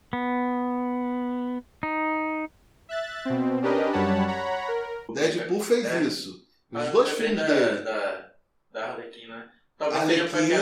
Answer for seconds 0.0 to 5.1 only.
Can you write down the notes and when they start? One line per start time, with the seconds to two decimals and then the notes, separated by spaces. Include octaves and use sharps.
0.13 B3
1.83 D#4
2.89 E5 F#6 A6
3.25 B2 C4
3.62 C#4 D4 G4 A#4 B4 D#5
3.92 F#2 G3 C#5 F#5 A5 B5
4.28 C#5 F#5 A#5 B5
4.68 A#4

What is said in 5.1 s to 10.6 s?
o- Deadpool fez é. isso. Os Mas dois também filmes da, dele. Da, da Arlequina. né? Talvez seja Arlequina.